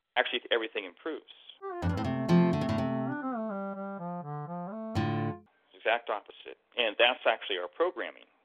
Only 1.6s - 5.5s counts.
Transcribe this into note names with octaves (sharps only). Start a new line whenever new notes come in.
G4
F4
F2 D4
G2
A2 C4
C3 A3
C3 F3
D3
C3
A2 D3
C3
D4
C4
A3
G3
G3
F3
D3
F3
G3
A3
A2 D3 F4